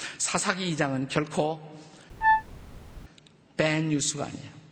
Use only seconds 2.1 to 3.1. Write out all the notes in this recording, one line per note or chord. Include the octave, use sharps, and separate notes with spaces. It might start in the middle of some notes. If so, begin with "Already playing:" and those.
A5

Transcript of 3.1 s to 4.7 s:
밴 뉴스가 아니에요.